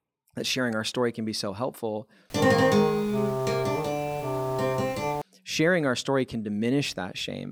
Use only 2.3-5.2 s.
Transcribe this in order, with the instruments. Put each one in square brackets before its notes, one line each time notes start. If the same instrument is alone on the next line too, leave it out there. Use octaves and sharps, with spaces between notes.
[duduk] D#3 [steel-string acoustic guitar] D4
[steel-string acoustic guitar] C4
A#3
C4
G#3
[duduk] C3
[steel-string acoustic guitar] A#3
D4
[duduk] D#3
[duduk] D3 [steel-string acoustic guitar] D4
[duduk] C3
[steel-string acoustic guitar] C4
C4
[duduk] D3 [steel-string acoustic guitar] D4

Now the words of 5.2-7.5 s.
Sharing our story can diminish that shame.